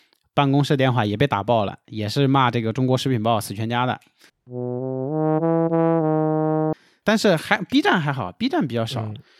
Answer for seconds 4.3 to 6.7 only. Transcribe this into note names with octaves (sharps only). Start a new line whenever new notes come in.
B2
C3
D#3
E3
E3
D#3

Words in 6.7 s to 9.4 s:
但是还 B 站还好，B 站比较少。